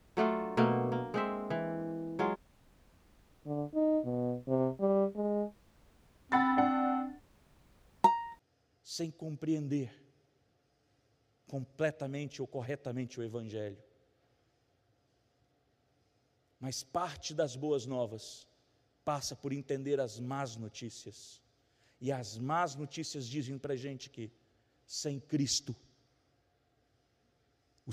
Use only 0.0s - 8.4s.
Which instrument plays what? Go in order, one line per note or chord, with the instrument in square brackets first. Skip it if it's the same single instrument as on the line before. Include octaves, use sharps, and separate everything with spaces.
[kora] F#3 A3 D4 F4
B2 A3 A#3
A#3
G#3 C4 E5
E3
F#3 G#3 F4
[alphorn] D3
D#4
B2
C3
G3
G#3
[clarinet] C4 [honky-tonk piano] F#5 B5 A6
[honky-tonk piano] D4 F#5
[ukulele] A#5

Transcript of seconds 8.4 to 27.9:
sem compreender completamente ou corretamente o Evangelho. Mas parte das boas novas passa por entender as más notícias. E as más notícias dizem para a gente que, sem Cristo, o